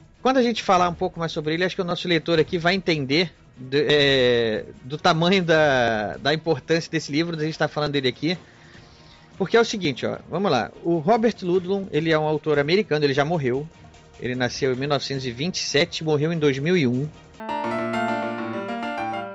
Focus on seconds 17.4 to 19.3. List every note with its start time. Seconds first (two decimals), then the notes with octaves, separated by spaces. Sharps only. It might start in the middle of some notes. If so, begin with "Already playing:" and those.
Already playing: A3
17.49 D4 A#5
17.64 A#2
17.71 E5
17.78 A#2
17.93 A3 F5
18.08 D4
18.23 A#2
18.38 A2
18.53 G3
18.68 A#3
18.83 D4 F5
18.98 A2 G5
19.12 G3 F5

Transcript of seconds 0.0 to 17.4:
Quando a gente falar um pouco mais sobre ele, acho que o nosso leitor aqui vai entender do, é, do tamanho da, da importância desse livro, da gente estar falando dele aqui. Porque é o seguinte, ó, vamos lá. O Robert Ludlum, ele é um autor americano, ele já morreu. Ele nasceu em 1927, morreu em 2001.